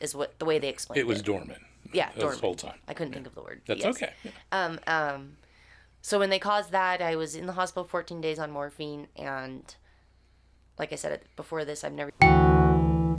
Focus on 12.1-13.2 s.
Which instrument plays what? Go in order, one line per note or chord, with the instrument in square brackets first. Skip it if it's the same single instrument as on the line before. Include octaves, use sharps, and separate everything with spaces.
[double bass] D2 [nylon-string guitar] E3 [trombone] F#4 [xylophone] G5